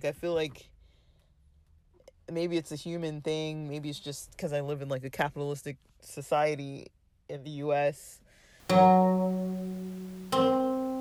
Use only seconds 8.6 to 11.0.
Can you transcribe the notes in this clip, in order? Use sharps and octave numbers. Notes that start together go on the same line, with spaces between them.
F#3
C4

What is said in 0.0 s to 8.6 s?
I feel like maybe it's a human thing. Maybe it's just because I live in like a capitalistic society in the U.S.